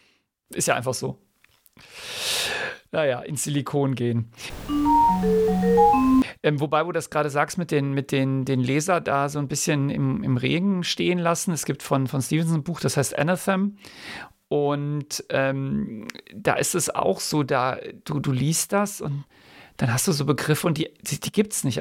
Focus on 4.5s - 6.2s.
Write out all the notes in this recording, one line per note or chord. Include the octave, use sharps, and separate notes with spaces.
D4
A#5
F#3
A4
F#3
A#4
G#5
C4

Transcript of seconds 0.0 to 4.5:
ist ja einfach so naja, ins Silikon gehen.